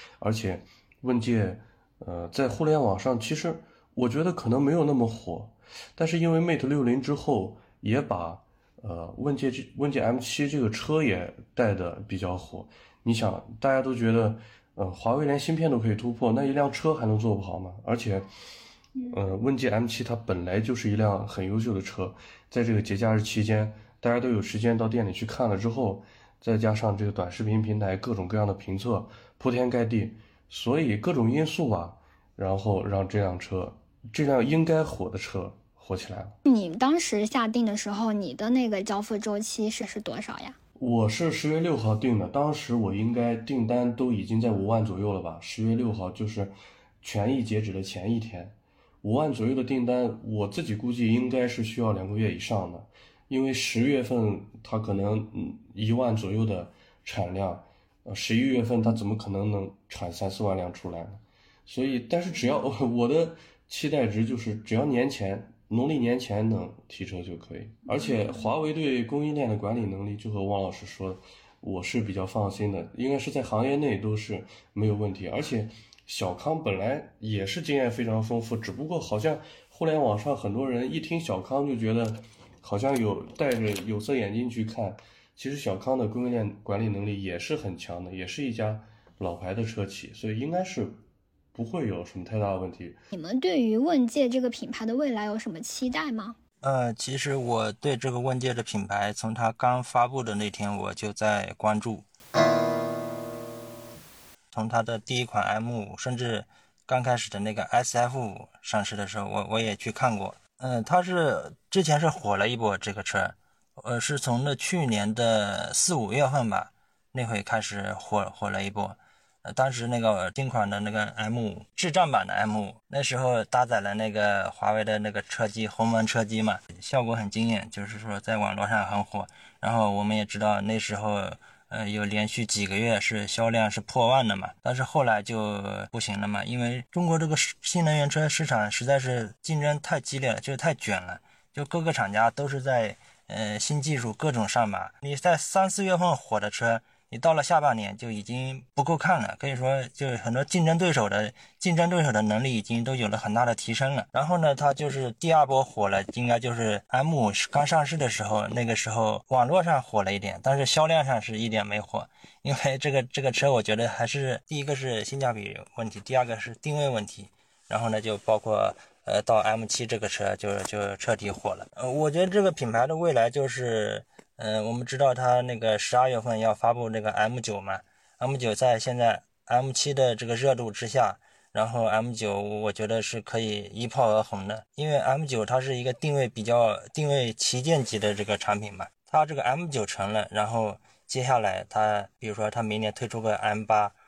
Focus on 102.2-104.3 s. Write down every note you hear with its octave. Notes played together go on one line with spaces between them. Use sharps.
A#2 D#3 B3 E4 F4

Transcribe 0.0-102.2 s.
而且问界，呃，在互联网上其实我觉得可能没有那么火，但是因为 Mate 六零之后，也把 呃问界这问界 M 七这个车也带的比较火。你想，大家都觉得。呃，华为连芯片都可以突破，那一辆车还能做不好吗？而且，呃，问界 M7 它本来就是一辆很优秀的车，在这个节假日期间，大家都有时间到店里去看了之后，再加上这个短视频平台各种各样的评测铺天盖地，所以各种因素吧，然后让这辆车，这辆应该火的车火起来了。你当时下定的时候，你的那个交付周期是是多少呀？我是十月六号订的，当时我应该订单都已经在五万左右了吧？十月六号就是权益截止的前一天，五万左右的订单，我自己估计应该是需要两个月以上的，因为十月份它可能嗯一万左右的产量，呃十一月份它怎么可能能产三四万辆出来呢？所以，但是只要我的期待值就是只要年前。农历年前能提车就可以，而且华为对供应链的管理能力，就和汪老师说，我是比较放心的，应该是在行业内都是没有问题。而且小康本来也是经验非常丰富，只不过好像互联网上很多人一听小康就觉得好像有戴着有色眼镜去看，其实小康的供应链管理能力也是很强的，也是一家老牌的车企，所以应该是。不会有什么太大的问题。你们对于问界这个品牌的未来有什么期待吗？呃，其实我对这个问界的品牌，从它刚发布的那天我就在关注，